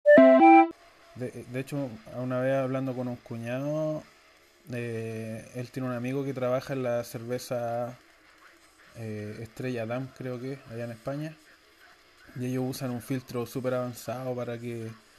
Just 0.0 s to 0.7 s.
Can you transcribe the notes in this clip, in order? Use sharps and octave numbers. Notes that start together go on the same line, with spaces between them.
D5
C4 E5
E4 G5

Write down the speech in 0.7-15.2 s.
de, hecho, una vez hablando con un cuñado, eh, él tiene un amigo que trabaja en la cerveza eh, Estrella Dam, creo que, allá en España, y ellos usan un filtro súper avanzado para que